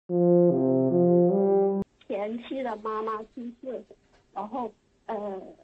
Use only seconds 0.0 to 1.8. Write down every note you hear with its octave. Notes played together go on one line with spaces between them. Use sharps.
F3
C3
F3
G3